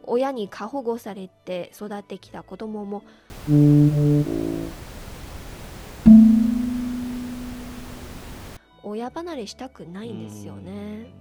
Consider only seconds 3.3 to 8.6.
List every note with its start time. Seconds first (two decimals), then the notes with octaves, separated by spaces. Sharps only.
3.49 D3
3.91 D3
4.25 A1
6.06 A3 B3